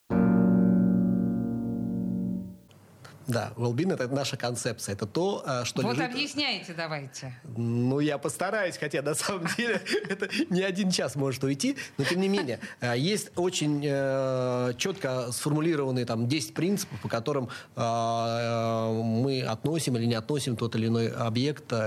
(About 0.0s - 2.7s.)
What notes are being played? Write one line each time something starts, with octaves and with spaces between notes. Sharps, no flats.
B1 F#2 A#2